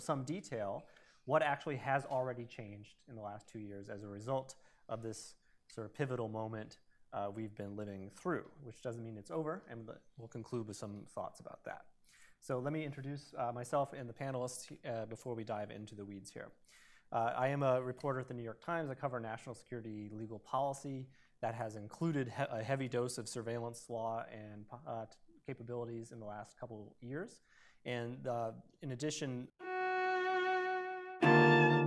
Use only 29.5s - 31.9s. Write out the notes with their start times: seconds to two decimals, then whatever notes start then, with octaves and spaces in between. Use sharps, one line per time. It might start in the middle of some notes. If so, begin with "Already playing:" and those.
29.64 F#4
31.22 D#2 D3 A#3 F4 A5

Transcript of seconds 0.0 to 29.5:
some detail what actually has already changed in the last two years as a result of this sort of pivotal moment uh, we've been living through, which doesn't mean it's over, and we'll conclude with some thoughts about that. So let me introduce uh, myself and the panelists uh, before we dive into the weeds here. Uh, I am a reporter at the New York Times. I cover national security legal policy. That has included he- a heavy dose of surveillance law and uh, capabilities in the last couple years. And uh, in addition,